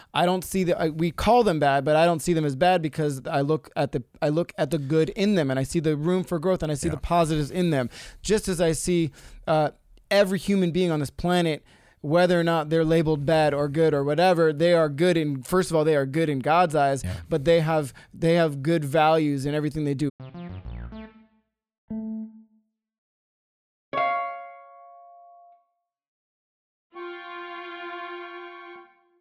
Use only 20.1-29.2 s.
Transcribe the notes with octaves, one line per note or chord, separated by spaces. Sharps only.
C3
F3
F#2
A#1
A3
A3
C#5 F5
F4 G5 C#6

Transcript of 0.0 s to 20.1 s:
I don't see the I, we call them bad, but I don't see them as bad because I look at the I look at the good in them, and I see the room for growth, and I see Yeah. the positives in them, just as I see uh, every human being on this planet whether or not they're labeled bad or good or whatever they are good in first of all they are good in god's eyes Yeah. but they have they have good values in everything they do.